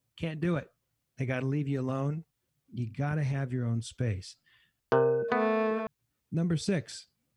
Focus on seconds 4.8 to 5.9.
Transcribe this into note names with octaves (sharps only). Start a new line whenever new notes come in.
C3 A#4
A3 B3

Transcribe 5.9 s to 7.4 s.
Number six,